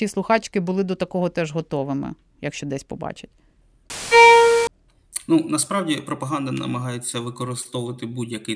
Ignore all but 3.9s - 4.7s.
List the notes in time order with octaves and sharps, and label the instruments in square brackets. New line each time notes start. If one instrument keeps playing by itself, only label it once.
[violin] A#4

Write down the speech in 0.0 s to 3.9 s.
і слухачки були до такого теж готовими, якщо десь побачать.